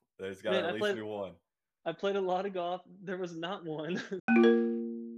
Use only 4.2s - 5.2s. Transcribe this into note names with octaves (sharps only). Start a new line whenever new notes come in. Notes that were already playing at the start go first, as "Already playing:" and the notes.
A#3
F4
A#4